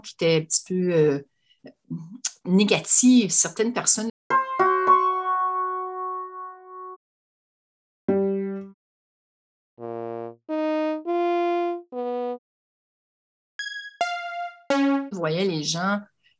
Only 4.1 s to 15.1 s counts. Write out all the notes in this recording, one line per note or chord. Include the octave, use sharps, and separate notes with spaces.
C5
F#4
C#6
G3
A#2
D#4
F4
B3
G#6
F5
C#4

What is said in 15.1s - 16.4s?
voyaient les gens